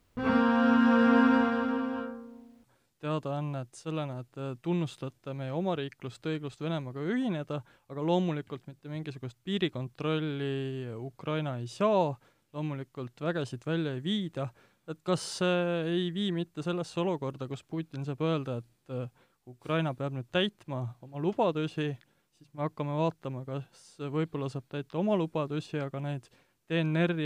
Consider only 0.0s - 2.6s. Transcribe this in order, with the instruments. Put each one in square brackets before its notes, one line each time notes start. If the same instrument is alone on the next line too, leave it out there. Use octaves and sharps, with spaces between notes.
[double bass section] A#3 C4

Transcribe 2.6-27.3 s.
teadaannet sellena, et tunnustate meie omariiklust, õiglust Venemaaga ühineda, aga loomulikult mitte mingisugust piirikontrolli Ukraina ei saa, loomulikult vägesid välja ei viida, et kas see ei vii mitte sellesse olukorda, kus Putin saab öelda, et äh, Ukraina peab nüüd täitma oma lubadusi, siis me hakkame vaatama, kas võib-olla saab täita oma lubadusi, aga neid DNR-i